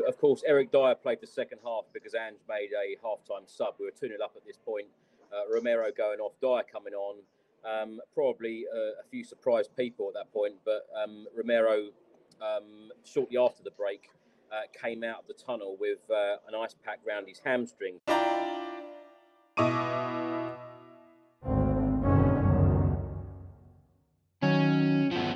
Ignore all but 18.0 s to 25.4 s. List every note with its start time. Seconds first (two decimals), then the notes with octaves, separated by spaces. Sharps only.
18.08 D4 E4 F4 D5 G5 A#5
19.57 B2 E4 D#5 C#6 D6 D#7
21.45 G#1 D2 C4
22.02 F#1 G#2 B2 D3 D#3 C#4
22.43 G1 C#2 F#2 D#3
24.43 D#3 F#3 C#4
25.11 F3 B3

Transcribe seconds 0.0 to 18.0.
Of course, Eric Dier played the second half because Ange made a half-time sub. We were 2 0 up at this point. Uh, Romero going off, Dier coming on. Um, probably uh, a few surprised people at that point, but um, Romero, um, shortly after the break, uh, came out of the tunnel with uh, an ice pack round his hamstring.